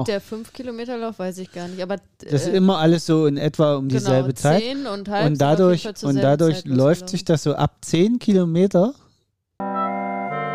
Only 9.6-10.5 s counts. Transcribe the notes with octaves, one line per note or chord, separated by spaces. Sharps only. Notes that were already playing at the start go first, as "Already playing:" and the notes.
Already playing: B2 G3 C4
E5
F5
F#2 D3 G3 C4